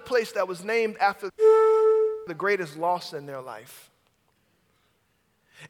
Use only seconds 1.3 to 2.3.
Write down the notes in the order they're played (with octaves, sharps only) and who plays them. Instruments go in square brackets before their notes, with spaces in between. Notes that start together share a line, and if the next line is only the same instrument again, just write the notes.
[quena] A4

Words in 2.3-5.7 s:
the greatest loss in their life.